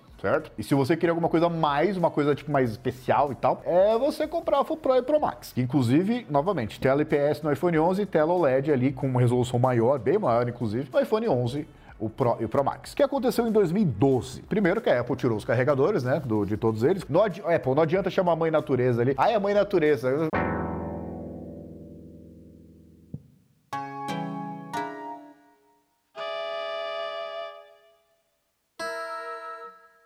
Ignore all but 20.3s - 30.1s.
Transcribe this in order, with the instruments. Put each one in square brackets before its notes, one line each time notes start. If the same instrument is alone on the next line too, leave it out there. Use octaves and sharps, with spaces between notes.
[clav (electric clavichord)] G#1 E2 F#3 C4 D4
[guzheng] C#3 [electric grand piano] G#5 C#6
[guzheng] E3 C#5 G5 [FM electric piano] G3 C#4
[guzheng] D4 E4 [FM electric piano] G#4 F5 G#5 [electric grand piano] A#5
[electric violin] G#4 D5 [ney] E5
[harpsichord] E4 [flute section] A#4 E6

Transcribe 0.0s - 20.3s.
certo? E se você queria alguma coisa mais, uma coisa tipo mais especial e tal, é você comprar o Pro e Pro Max. Inclusive, novamente, tela IPS no iPhone 11 e tela OLED ali com uma resolução maior, bem maior inclusive, no iPhone 11 o Pro e o Pro Max. que aconteceu em 2012? Primeiro que a Apple tirou os carregadores, né, do, de todos eles. Não Apple, não adianta chamar a mãe natureza ali. Ai, a mãe natureza.